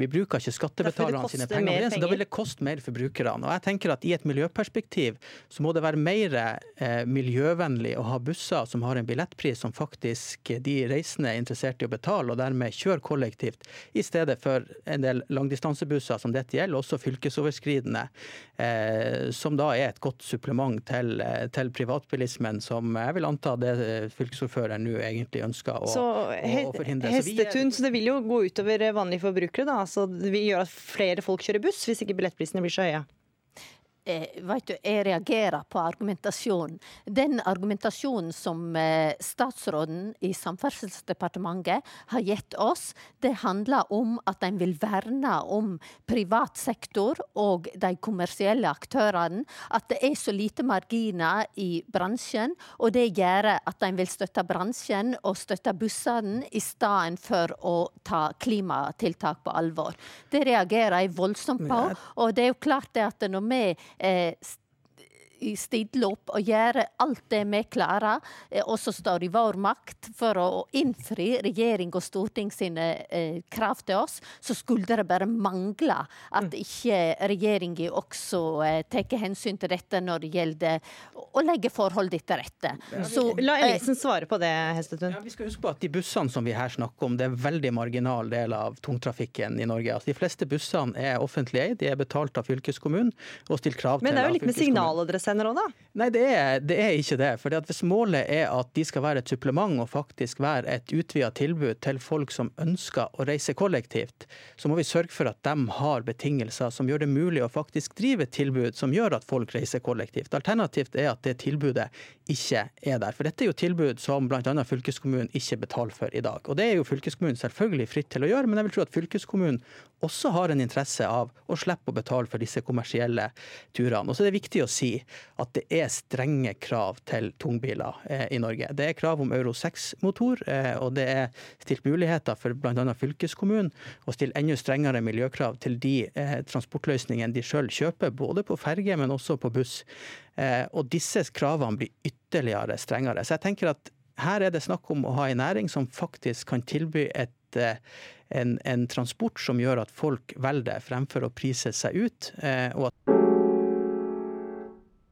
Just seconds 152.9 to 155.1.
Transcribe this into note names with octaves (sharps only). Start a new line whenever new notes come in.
F#3 G#3 A3 C#4 G4